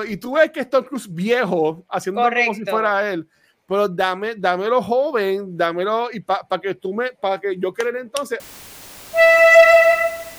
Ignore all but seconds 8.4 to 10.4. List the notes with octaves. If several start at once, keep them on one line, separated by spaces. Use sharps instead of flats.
E5